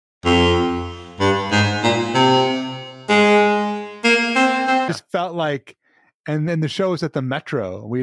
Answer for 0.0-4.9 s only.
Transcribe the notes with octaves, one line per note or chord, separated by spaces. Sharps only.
F2
G2
G#2
A#2
C3
G#3
A#3
C4
C4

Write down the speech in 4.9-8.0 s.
just felt like, and then the show was at the Metro. We